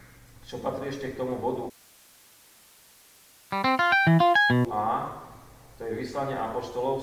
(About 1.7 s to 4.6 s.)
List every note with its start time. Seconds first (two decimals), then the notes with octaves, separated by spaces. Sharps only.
3.52 G3
3.64 C4
3.79 F4
3.92 G5
4.07 E3
4.20 F4
4.35 G#5
4.50 B2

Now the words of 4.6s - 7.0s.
A, to je vyslanie apoštolov,